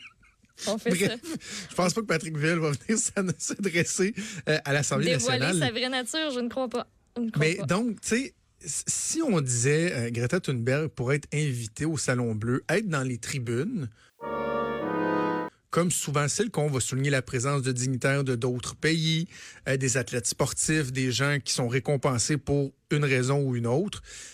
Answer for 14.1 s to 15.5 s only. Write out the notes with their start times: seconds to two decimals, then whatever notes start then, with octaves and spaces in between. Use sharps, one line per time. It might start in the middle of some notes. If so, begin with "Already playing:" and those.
14.22 D2 G#2 A#3 A#4 C#5 D5
14.79 G#2 C3 F3 A3 B3 D#4